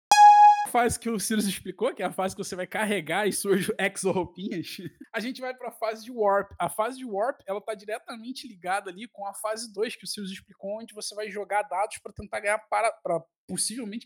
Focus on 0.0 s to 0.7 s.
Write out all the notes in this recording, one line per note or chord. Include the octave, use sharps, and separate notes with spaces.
G#5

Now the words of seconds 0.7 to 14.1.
fase que o Sirius explicou, que é a fase que você vai carregar as suas exo-roupinhas, a gente vai pra fase de Warp. A fase de Warp, ela tá diretamente ligada ali com a fase 2 que o Sirius explicou, onde você vai jogar dados para tentar ganhar para pra possivelmente